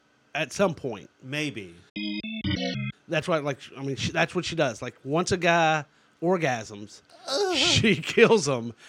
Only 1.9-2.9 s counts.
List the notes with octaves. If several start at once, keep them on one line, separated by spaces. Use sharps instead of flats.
G#3 D#4
A3
F#2 B2 F#3 G3 D4 D#4
F#3 C4 B4 C#5 F5
C3 G#3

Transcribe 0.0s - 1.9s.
at some point. Maybe.